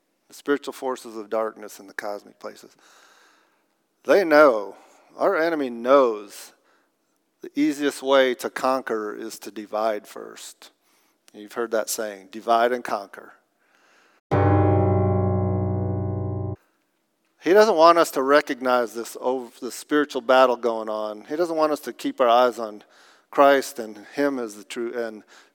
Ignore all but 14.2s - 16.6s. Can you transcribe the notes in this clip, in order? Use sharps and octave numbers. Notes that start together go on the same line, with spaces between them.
B1 G2